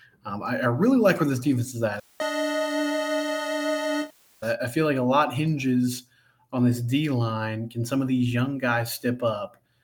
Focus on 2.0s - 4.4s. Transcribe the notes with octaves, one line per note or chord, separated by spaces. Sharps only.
D4 D#5